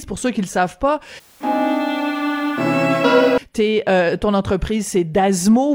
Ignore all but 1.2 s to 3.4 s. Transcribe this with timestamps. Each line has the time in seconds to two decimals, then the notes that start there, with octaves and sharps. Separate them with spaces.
1.43 C4 D4 D#4 G#5
2.57 C3 E3 C#4 E5
3.04 C4 B4 D#5 F6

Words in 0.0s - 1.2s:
Pour ceux qui le savent pas,